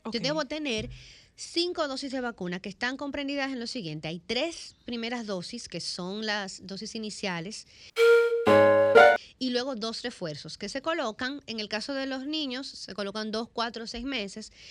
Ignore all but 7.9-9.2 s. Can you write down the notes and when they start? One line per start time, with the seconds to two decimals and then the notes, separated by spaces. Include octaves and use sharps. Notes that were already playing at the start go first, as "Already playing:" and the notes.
7.97 A#4
8.47 G#2 C#5
8.95 A#4 D5 F5 F#5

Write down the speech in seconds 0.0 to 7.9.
Yo debo tener cinco dosis de vacuna que están comprendidas en lo siguiente. Hay tres primeras dosis, que son las dosis iniciales,